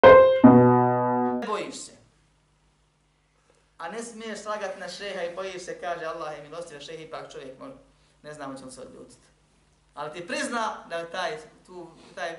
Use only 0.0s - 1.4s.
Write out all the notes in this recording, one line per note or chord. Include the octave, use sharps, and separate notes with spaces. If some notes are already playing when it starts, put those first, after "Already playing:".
C5
B2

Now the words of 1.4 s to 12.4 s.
bojiš se. A ne smiješ slagati na šeha i bojiš se, kaže Allah je milostiv, šeha ipak čovjek može, ne znamo će se odljutiti. Ali ti prizna da taj, tu, taj